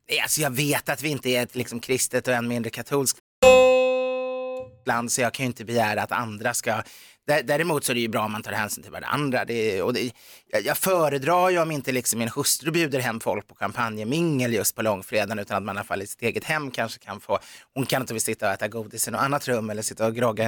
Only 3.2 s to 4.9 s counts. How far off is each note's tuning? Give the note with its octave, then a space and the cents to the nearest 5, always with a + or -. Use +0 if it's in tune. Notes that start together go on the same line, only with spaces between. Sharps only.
C4 -35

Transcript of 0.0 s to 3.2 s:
Nej, Alltså jag vet att vi inte är ett liksom, kristet och än mindre katolskt